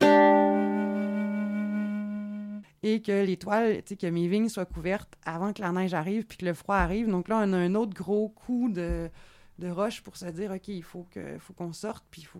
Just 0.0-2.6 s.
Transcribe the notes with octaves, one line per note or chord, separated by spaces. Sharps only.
G#3 D4 G4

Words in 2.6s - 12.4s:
et que les toiles, que mes vignes soient couvertes avant que la neige arrive puis que le froid arrive. Donc là, on a un autre gros coup de, de roche pour se dire OK, il faut que faut qu'on sorte, puis il faut